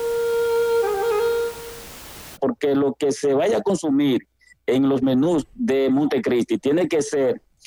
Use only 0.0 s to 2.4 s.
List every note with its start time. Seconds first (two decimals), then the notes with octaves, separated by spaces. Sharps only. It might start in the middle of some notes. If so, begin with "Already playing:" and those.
Already playing: A#4
0.83 G4
0.87 G#4
0.94 G4
1.03 A#4
1.11 G#4
1.19 A#4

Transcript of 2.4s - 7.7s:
Porque lo que se vaya a consumir en los menús de Montecristi tiene que ser